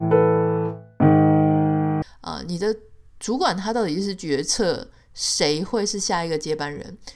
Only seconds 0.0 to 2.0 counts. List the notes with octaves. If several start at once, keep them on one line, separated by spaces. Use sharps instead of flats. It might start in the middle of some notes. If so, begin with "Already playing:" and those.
Already playing: A2 E3
A4 B4
G#2 D#3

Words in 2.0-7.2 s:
呃你的主管？他到底是决策谁会是下一个接班人，